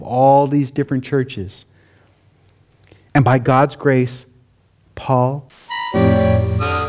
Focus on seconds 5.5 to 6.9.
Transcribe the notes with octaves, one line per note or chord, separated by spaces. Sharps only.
A#5 B5
F2 A2 G4 C#5 D5
D3 D#6 F6